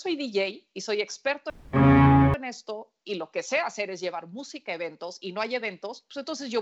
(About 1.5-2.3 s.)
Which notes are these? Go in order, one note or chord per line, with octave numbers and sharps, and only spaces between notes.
E2 C#3 C#4